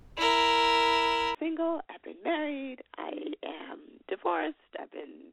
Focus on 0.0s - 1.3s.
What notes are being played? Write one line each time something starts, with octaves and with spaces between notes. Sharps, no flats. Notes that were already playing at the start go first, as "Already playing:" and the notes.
E4 A#4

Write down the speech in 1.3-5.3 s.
single, I've been married, I am divorced, I've been